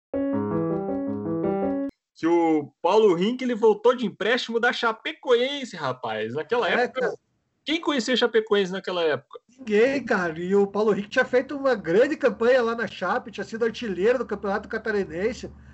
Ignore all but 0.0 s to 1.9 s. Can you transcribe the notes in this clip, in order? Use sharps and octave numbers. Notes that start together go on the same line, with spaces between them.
C#4
G#2
E3
G3
C#4
G#2
E3
G3
C#4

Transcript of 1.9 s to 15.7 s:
que o Paulo Rink ele voltou de empréstimo da Chapecoense, rapaz. Naquela é, época, cara. Quem conhecia Chapecoense naquela época? Ninguém, cara. E o Paulo Henrique tinha feito uma grande campanha lá na Chape, tinha sido artilheiro do Campeonato Catarinense.